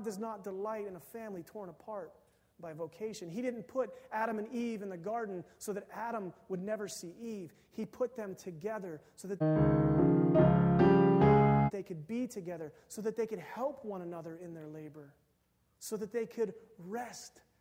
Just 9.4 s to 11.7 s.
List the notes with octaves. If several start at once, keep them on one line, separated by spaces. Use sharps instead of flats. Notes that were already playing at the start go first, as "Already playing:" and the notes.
Already playing: D#3 D#4
C#2
C#3 F3
D#4
C#2 F3 F4
C#3 F3 G3 G4
C#2 G#3 G#4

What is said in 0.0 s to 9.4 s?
does not delight in a family torn apart by vocation. He didn't put Adam and Eve in the garden so that Adam would never see Eve. He put them together so that